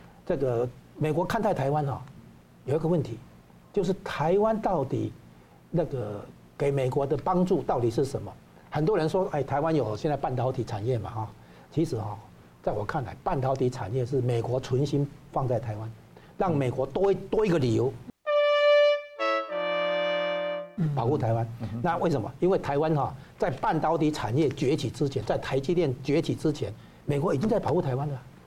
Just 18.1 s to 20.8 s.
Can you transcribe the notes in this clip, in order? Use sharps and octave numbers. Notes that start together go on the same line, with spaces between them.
D5
E4 A4 C#5 E5
F3 D#4 D5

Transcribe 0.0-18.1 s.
这个美国看待台湾哈，有一个问题，就是台湾到底那个给美国的帮助到底是什么？很多人说，哎，台湾有现在半导体产业嘛哈，其实哈，在我看来，半导体产业是美国存心放在台湾。让美国多多一个理由